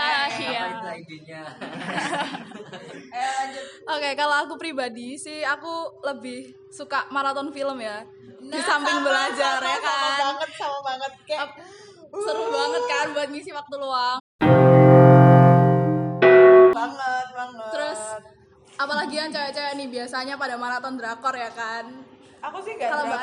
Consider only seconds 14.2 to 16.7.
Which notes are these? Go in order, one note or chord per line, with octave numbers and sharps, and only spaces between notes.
C3 D#3 F3
F#4 B4 E5